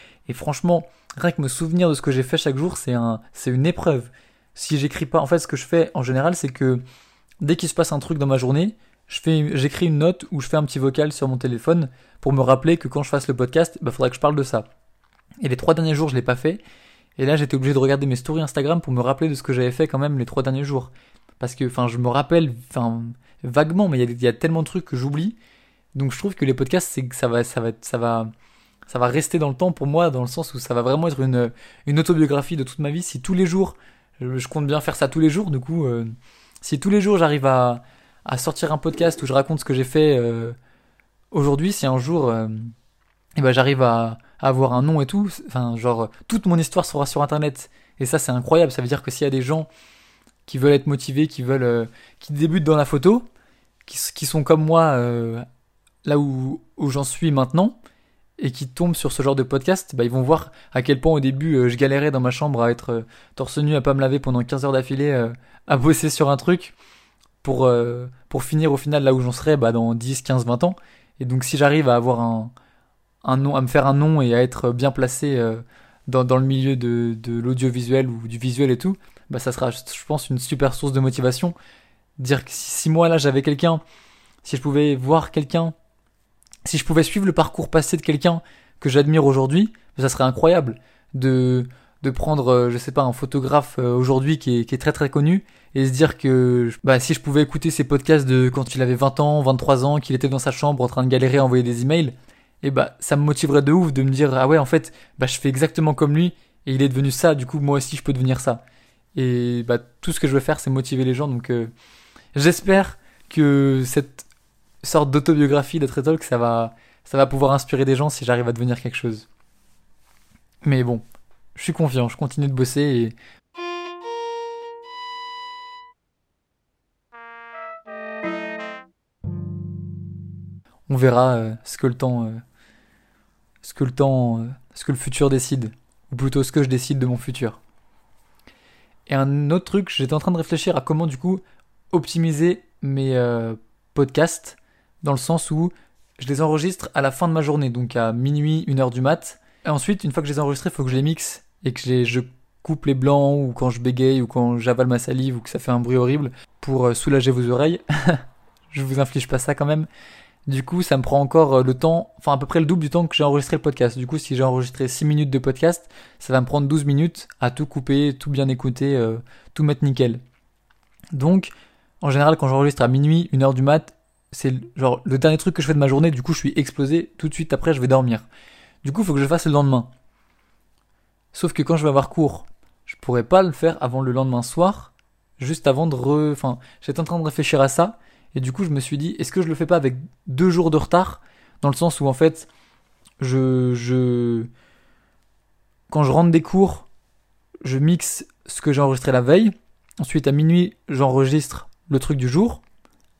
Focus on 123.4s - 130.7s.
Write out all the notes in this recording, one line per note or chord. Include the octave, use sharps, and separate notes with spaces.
F4
A#4
B5
A#3
E5
A3 G4 D#5
F#3 D#4 E4
C4
G2 D3 F3